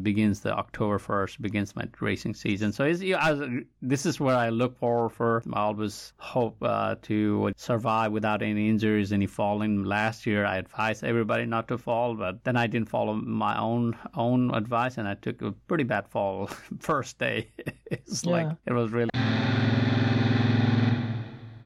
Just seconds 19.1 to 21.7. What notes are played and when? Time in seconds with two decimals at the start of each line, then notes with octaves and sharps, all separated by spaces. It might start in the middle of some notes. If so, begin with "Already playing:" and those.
19.15 A2 C3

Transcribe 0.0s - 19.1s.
Begins the October first. Begins my racing season. So it's, you know, this is what I look forward for. I always hope uh, to survive without any injuries, any falling. Last year, I advised everybody not to fall, but then I didn't follow my own own advice, and I took a pretty bad fall first day. it's yeah. like it was really.